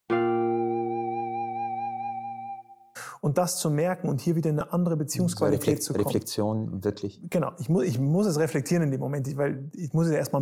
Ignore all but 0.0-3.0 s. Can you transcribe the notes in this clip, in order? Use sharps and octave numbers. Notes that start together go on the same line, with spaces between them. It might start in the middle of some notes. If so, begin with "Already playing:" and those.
A#2 D5 F5 G5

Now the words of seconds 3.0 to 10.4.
Und das zu merken und hier wieder eine andere Beziehungsqualität so Reflekt, zu kommen. Reflexion, wirklich. Genau, ich muss, ich muss es reflektieren in dem Moment, weil ich muss es erstmal